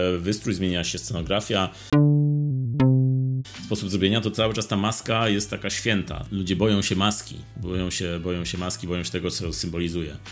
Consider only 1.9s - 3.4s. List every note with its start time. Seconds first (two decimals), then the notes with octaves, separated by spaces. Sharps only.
1.93 D3
2.51 C3
2.65 A#2
2.74 D3
2.80 C3